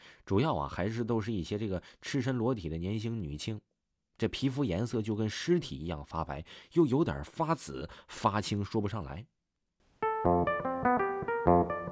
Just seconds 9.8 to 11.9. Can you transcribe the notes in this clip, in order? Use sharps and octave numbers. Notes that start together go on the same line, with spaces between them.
A4
F2
D5
C4
B3
G4
A#4
F2
D5